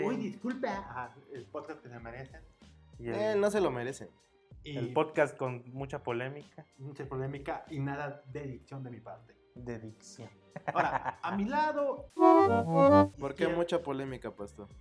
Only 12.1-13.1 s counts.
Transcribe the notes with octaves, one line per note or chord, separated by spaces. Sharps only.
E4 F#4
G4
G2
A#3 A#4
E3
C#4 C#5
G2
D4 D5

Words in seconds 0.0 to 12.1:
Uy, disculpa. Ajá, el podcast que se merecen. el, Eh, no se lo merecen. Y el podcast con mucha polémica mucha polémica y nada de dicción de mi parte. de dicción. Ahora, a mi lado.